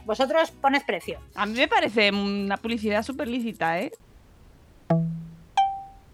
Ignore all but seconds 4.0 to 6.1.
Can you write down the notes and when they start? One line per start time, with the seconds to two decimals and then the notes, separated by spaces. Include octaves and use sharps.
4.90 E3
5.57 G5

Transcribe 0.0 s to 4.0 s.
Vosotros poned precio. A mí me parece una publicidad súper lícita, ¿eh?